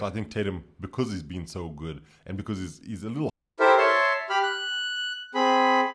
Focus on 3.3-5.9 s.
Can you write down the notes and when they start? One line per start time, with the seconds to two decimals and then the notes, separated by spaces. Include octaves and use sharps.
3.60 E4 G4 A4 A#4 C5 E5
3.78 C#5 E5 A5 C6
4.30 G4 B5 F6
4.43 F#6
5.35 C4 G#4 B5